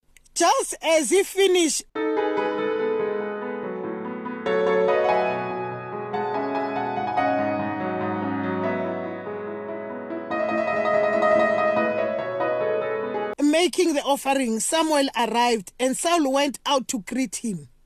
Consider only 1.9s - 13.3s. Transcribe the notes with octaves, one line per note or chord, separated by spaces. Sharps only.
D#4 A4
D#4 G#4 B4
G#3 G#4 B4
G#3 A4
B3 A4
G#3
G#3
B3
F#3
A2
B3
B3
F#3 A4 C#5
F#3 A4 C#5
F#3 B4 D#5
F#5
F#3 E5 G#5
B2
B2
B2
G#3
G#3 F#5 A5
C#4 E5 G#5
G#3 E5 G#5
B2 F#5 A5
G#2 F#5
G#5
C#4 D#5 F#5
G#2
G#2
F#3
G#2
C#4
F#3
B3 C#5 E5
E4
E4
G#3
E4
E4
B3
E4
A2 D#5
E5
A2 D#5
E5
D#5
G#3 E5
D#5
G#3 E5
D#5
A2 E5
D#5
E5
A2 D#5
E5
A2 D#5
E5
A2 B4 D#5
E4 C#5 E5
B2 C#5 E5
E4 B4 D#5
G#3 A4 C#5
G#3 A4
B3
G#4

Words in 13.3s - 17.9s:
making the offering, Samuel arrived, and Saul went out to greet him.